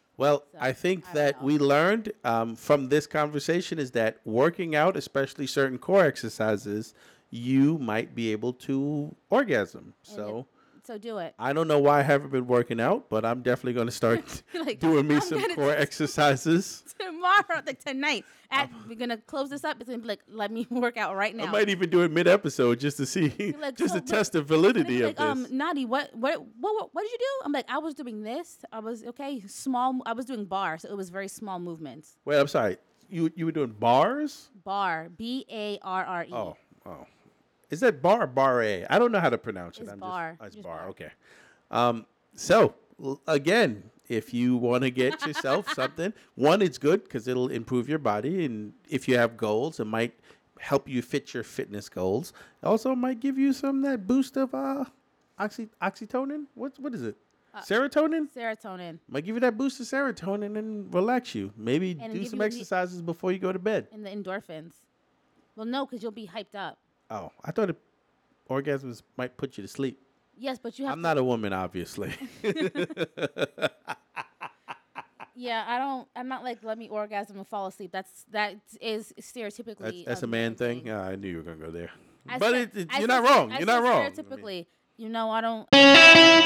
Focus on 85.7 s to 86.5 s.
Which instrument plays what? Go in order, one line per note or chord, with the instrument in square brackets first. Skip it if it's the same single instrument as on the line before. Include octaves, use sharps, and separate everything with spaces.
[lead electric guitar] C#4
E4
E4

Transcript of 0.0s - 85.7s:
Well, So, I think I that know. we learned um, from this conversation is that working out, especially certain core exercises, you might be able to orgasm. So So do it. I don't know why I haven't been working out, but I'm definitely going to start Like, doing me I'm some core do- exercises. Tomorrow, like tonight, at, we're gonna close this up. It's gonna be like, let me work out right now. I might even do it mid episode just to see, like, just so- to test the validity of like, this. um, Naughty, what, what, what, what, what did you do? I'm like, I was doing this. I was okay, small. I was doing bar, so it was very small movements. Wait, I'm sorry. You you were doing bars? Bar, B A R R E. Oh, oh. Is that bar bar A? I don't know how to pronounce it. It's I'm bar. Just, oh, it's Just bar. bar. Okay. Um, so again, if you want to get yourself something, one, it's good because it'll improve your body, and if you have goals, it might help you fit your fitness goals. Also, it might give you some that boost of uh, oxy oxytocin. What what is it? Uh, Serotonin Serotonin might give you that boost of serotonin and relax you. Maybe And do some you the- exercises before you go to bed. and the endorphins. Well, no, because you'll be hyped up. Oh, I thought it, orgasms might put you to sleep. Yes, but you have. I'm to, not a woman, obviously. Yeah, I don't. I'm not like let me orgasm and fall asleep. That's that is stereotypically. That's, that's a man thing. Yeah, I knew you were gonna go there. I but said- it, it- you're said- not wrong. I You're not wrong. I mean, Stereotypically, you know, I don't.